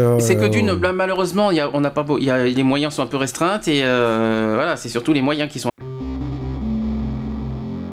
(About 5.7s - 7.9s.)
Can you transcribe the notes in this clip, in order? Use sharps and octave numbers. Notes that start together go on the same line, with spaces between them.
C3
C2 C4
C3 D4
D4
C2 C4
C3 A3
C2
C3
C2
C3
F2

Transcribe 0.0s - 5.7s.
que- c'est que d'une, bah, malheureusement, y a, on n'a pas beau, il y a, les moyens sont un peu restreints et euh, voilà, c'est surtout les moyens qui sont